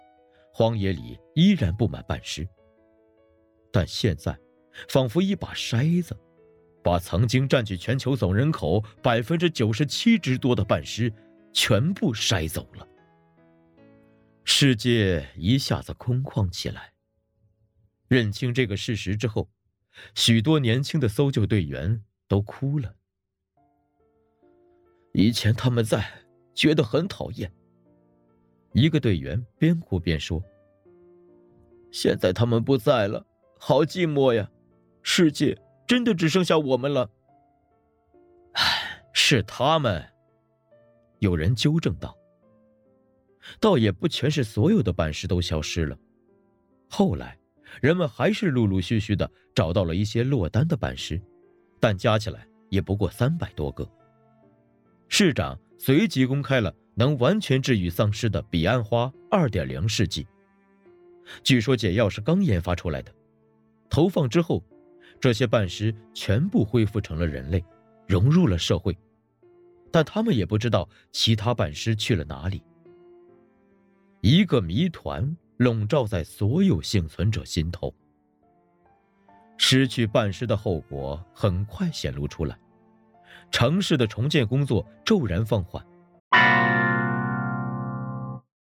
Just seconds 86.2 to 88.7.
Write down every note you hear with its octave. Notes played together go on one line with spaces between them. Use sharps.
C2 A#2 F3 F4 F#4 B5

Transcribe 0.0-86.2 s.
荒野里依然布满半尸，但现在，仿佛一把筛子，把曾经占据全球总人口百分之九十七之多的半尸全部筛走了。世界一下子空旷起来。认清这个事实之后，许多年轻的搜救队员都哭了。以前他们在，觉得很讨厌。一个队员边哭边说：“现在他们不在了，好寂寞呀！世界真的只剩下我们了。”唉，是他们。有人纠正道：“倒也不全是所有的板石都消失了。后来，人们还是陆陆续续的找到了一些落单的板石，但加起来也不过三百多个。”市长随即公开了。能完全治愈丧尸的彼岸花二点零试剂，据说解药是刚研发出来的。投放之后，这些半尸全部恢复成了人类，融入了社会。但他们也不知道其他半尸去了哪里。一个谜团笼罩在所有幸存者心头。失去半尸的后果很快显露出来，城市的重建工作骤然放缓。